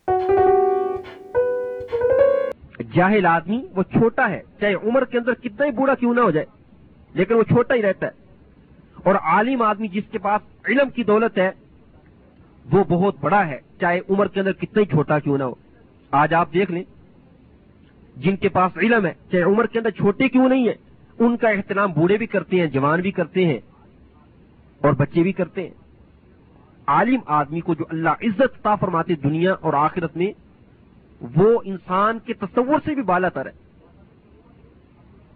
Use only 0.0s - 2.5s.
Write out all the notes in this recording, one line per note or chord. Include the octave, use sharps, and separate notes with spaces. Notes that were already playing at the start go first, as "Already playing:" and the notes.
F#4
G4
F#4
G4
B4
A#4
B4
C5
C#5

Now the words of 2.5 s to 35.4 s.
جاہل آدمی وہ چھوٹا ہے، چاہے عمر کے اندر کتنا ہی بوڑھا کیوں نہ ہو جائے، لیکن وہ چھوٹا ہی رہتا ہے۔ اور عالم آدمی جس کے پاس علم کی دولت ہے، وہ بہت بڑا ہے، چاہے عمر کے اندر کتنا ہی چھوٹا کیوں نہ ہو۔ آج آپ دیکھ لیں، جن کے پاس علم ہے، چاہے عمر کے اندر چھوٹے کیوں نہیں ہے ان کا احترام بوڑھے بھی کرتے ہیں، جوان بھی کرتے ہیں اور بچے بھی کرتے ہیں۔ عالم آدمی کو جو اللہ عزت تا فرماتے دنیا اور آخرت میں، وہ انسان کے تصور سے بھی بالا تر ہے۔